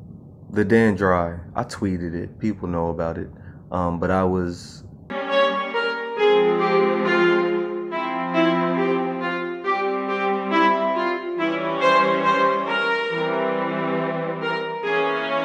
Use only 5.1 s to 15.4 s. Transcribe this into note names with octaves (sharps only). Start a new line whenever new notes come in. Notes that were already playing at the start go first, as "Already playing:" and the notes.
Already playing: G3 A#3 C#4
C#5
A#4
F3 G#3 C4 G#4
G4
F4
F3 C4 E4
E4
G4
F4
G3 C4 G4
G4
E4
F4
E3 G3 C#4 E4
C5
C5
A#4
E3 G3 C4
A#4
E3 A#3 C#4 G#4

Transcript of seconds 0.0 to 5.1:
the Dan Dry. I tweeted it. People know about it. Um, but I was